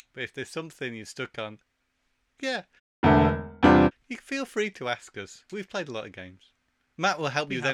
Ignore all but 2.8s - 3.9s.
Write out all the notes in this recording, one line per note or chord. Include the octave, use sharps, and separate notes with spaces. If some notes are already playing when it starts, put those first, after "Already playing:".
E1 E2 D3 A3
E2 C3 G3 D4 F4